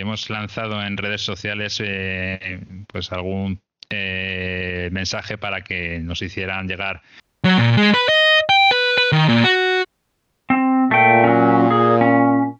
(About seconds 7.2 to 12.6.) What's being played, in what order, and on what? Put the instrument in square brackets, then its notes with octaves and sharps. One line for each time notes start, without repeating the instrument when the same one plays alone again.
[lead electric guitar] F#3
A#2
G#3
B4
D#5
G5
B4
B4
D#3
A#2
F#4
[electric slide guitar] C4
[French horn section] A#2 [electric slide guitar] A3 G5
[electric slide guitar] F#3 C#4
G#4
C#4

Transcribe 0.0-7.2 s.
Y hemos lanzado en redes sociales eh, pues algún eh, mensaje para que nos hicieran llegar